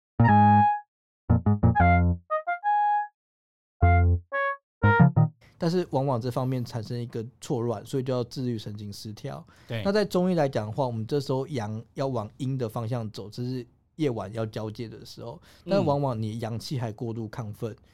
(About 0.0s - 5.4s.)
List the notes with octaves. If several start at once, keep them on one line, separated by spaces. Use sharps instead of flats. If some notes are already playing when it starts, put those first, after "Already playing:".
A#2
A#5
G#2 G#5
F2 A#2
G#2
F2 A#2
G#5
F2 F5
D#5
F5
G#5
F2 F5
C#5
G#2 A#4
C#3 F3
A#2 D#3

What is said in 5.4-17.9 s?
但是往往这方面产生一个错乱，所以就要自律神经失调。对，那在中医来讲的话，我们这时候阳要往阴的方向走，这是。夜晚要交界的时候，但往往你阳气还过度亢奋，